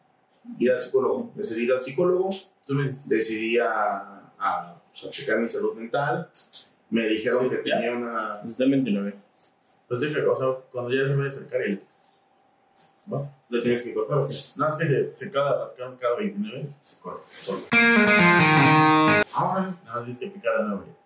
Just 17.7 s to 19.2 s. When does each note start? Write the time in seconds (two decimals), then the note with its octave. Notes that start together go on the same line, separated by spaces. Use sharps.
17.73 A#3
17.96 G#3
18.07 G#3
18.19 F3
18.40 D#3
18.57 C#3
18.64 D#3
19.08 G#3